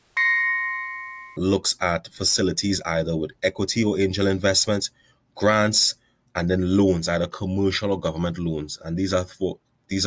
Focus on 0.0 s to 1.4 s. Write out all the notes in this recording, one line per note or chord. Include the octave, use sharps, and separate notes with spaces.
C6 A#6 C7 C#7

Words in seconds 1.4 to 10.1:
looks at facilities either with equity or angel investment, grants, and then loans, either commercial or government loans. And these are for these